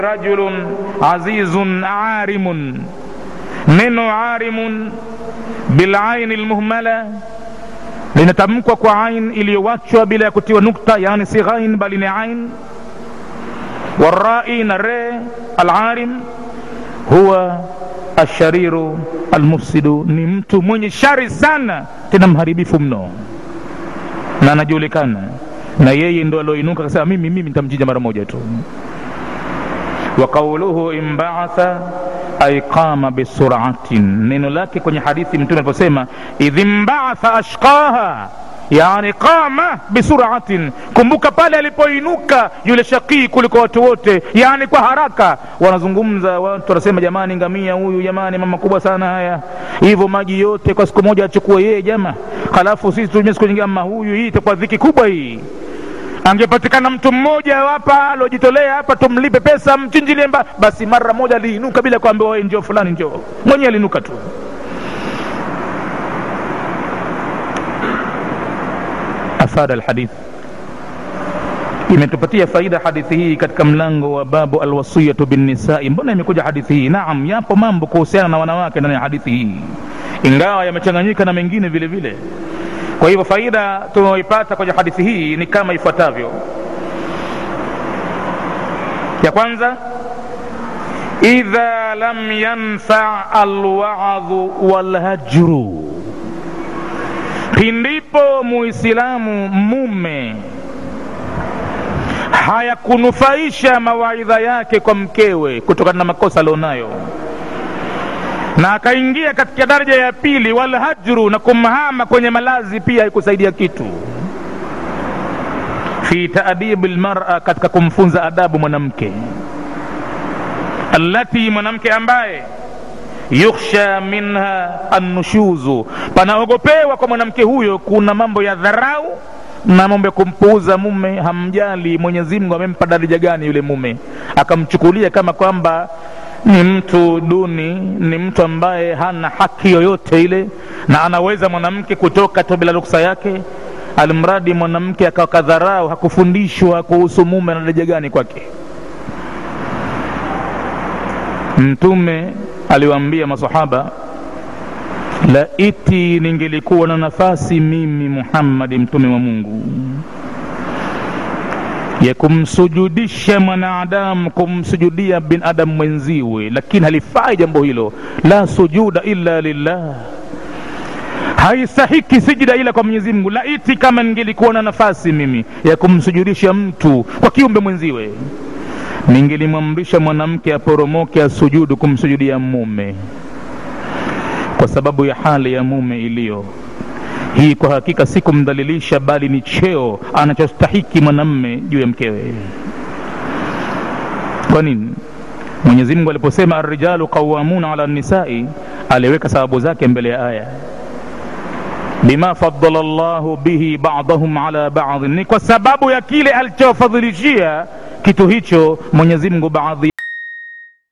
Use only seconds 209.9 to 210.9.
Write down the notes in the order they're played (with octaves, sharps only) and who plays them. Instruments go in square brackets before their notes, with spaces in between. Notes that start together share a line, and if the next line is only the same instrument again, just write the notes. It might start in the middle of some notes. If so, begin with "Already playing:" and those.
[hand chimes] A#6